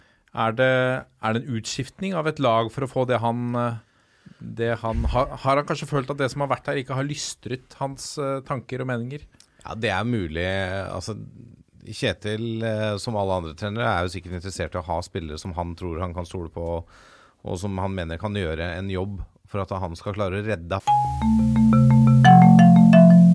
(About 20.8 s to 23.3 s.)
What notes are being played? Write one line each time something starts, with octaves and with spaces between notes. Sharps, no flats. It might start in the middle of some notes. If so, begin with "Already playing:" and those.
C3 G#5
D2
A3
C3
A3
C3
A3
C3
F3 F#5
A3
F3 F5
A3
F3 E5
F3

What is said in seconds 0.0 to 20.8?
er, det, er det en utskiftning av et lag for å få det han han har, har han kanskje følt at det som har vært her, ikke har lystret hans eh, tanker og meninger? Ja, det er mulig. Altså, Kjetil, eh, som alle andre trenere, er jo sikkert interessert i å ha spillere som han tror han kan stole på, og som han mener kan gjøre en jobb for at han skal klare å redde